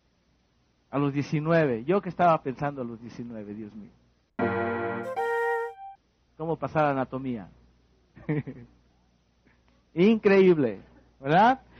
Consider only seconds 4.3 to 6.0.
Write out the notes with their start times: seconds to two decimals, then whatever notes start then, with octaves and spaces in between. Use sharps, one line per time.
4.39 G2 A#2
5.04 C5
5.16 A#4 G5